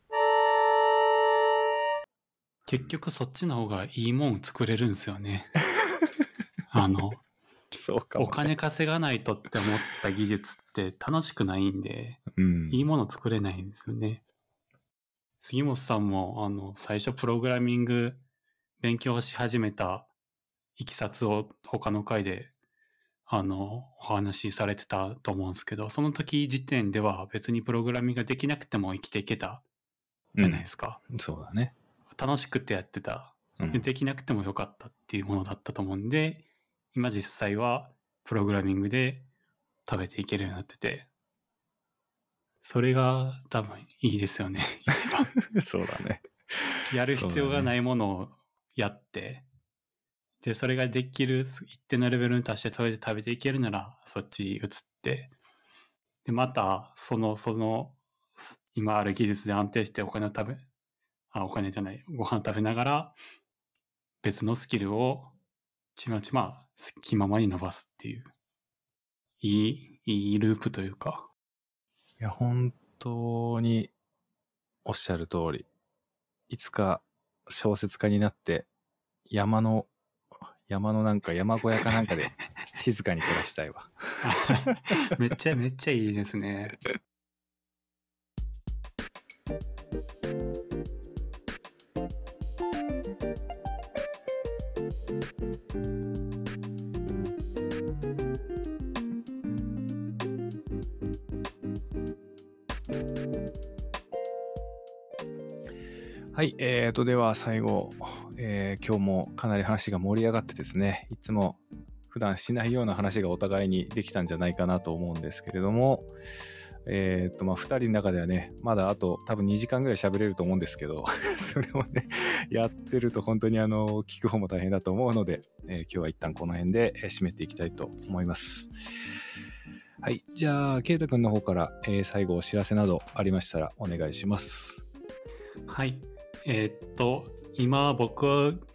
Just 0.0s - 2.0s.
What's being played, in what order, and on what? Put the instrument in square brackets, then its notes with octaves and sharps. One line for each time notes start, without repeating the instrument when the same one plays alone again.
[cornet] A4 [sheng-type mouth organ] D5 A#5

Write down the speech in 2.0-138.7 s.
結局そっちの方がいいもん作れるんですよね。あの、そうかお金稼がないとって思った技術って楽しくないんで、うん。いいもの作れないんですよね。杉本さんも、あの、最初プログラミング勉強し始めたいきさつを他の回で、あの、お話しされてたと思うんですけど、その時時点では別にプログラミングができなくても生きていけたじゃないですか。うんそうだね。楽しくてやってたうんできなくてもよかったっていうものだったと思うんで、今実際はプログラミングで食べていけるようになってて、それが多分いいですよね。一番。そうだね。やる必要がないものをやって、で、それができる一定のレベルに達してそれで食べていけるならそっち移って、で、また、その、その、今ある技術で安定してお金を食べ、あ、お金じゃない、ご飯食べながら、別のスキルをちまちま好きままに伸ばすっていう、いい、いいループというか、いや、本当におっしゃる通り。いつか小説家になって、山の、山のなんか山小屋かなんかで静かに暮らしたいわ。めっちゃめっちゃいいですね。はい、えーと、では最後、えー今日もかなり話が盛り上がってですね、いつも普段しないような話がお互いにできたんじゃないかなと思うんですけれども、えーと、まあ、二人の中ではね、まだあと多分2時間ぐらい喋れると思うんですけど、それをね、やってると本当にあの、聞く方も大変だと思うので、えー今日は一旦この辺で締めていきたいと思います。はい。じゃあ、ケイタ君の方から、えー最後お知らせなどありましたらお願いします。はい。えーっと、今僕は、